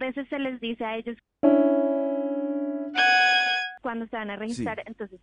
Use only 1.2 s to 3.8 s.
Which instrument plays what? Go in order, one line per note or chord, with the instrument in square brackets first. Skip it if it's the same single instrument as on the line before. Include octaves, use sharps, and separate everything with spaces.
[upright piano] C#4 E4 [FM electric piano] D4
[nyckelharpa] F#5 [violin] G#6 D#7